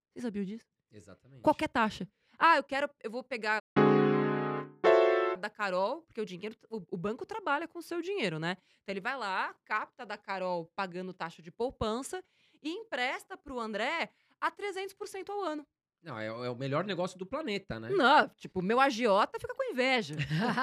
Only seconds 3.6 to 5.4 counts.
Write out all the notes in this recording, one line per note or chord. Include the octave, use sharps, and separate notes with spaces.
D3 G#3 C4 F#4 G#4
F4 F#4 A4 C5 C#5 E5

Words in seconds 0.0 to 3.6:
Você sabia disso? Exatamente. Qualquer taxa. Ah, eu quero, eu vou pegar